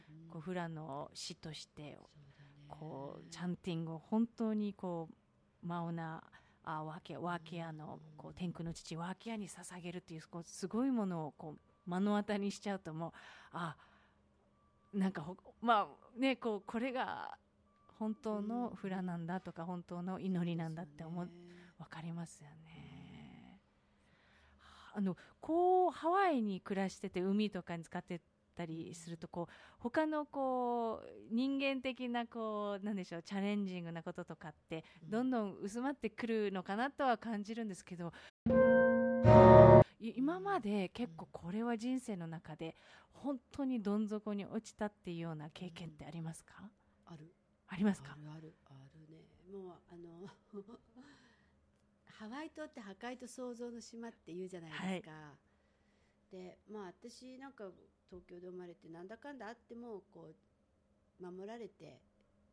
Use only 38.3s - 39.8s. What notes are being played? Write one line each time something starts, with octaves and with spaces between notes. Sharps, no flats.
A#3 C5
D2 A#2 F#3 A#3 D#5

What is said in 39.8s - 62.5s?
今まで結構これは人生の中で本当にどん底に落ちたっていうような経験ってありますか、ある。ありますか？あるあるね。もうあのハワイ島って破壊と創造の島って言うじゃないですか、はい、でまあ私なんか東京で生まれてなんだかんだあってもこう守られて